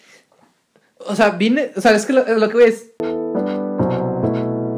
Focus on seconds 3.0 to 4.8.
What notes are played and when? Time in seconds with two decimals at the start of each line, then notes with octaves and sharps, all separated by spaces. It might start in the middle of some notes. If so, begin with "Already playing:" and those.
Already playing: E3 B3 E4 A4 E5
3.35 G3 B3 D4
3.78 C2 B2 F#3 C4
4.23 B2 A3 E4